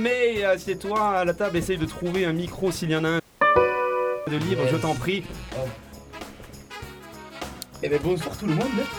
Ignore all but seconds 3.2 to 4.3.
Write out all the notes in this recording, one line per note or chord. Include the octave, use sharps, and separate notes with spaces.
D5
F#4 B4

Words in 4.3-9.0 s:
de libre, je t'en prie. Eh ben bonsoir tout le monde